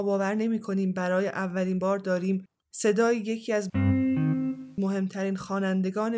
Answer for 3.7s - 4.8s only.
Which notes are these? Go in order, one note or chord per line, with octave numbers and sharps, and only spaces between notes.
G2 C4
D#3